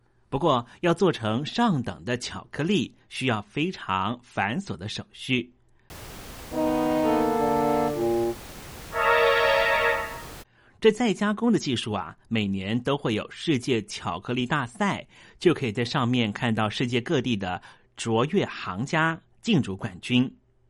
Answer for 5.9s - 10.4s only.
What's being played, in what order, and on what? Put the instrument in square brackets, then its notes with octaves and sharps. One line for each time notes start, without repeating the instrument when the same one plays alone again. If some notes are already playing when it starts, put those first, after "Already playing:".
[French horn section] D#3 B3 D#4
[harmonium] A#3 A4
[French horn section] D3 D4
[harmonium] A#2
[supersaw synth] A#4 C#5 D#5 E5 A5 A#5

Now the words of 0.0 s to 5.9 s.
不过要做成上等的巧克力，需要非常繁琐的手续。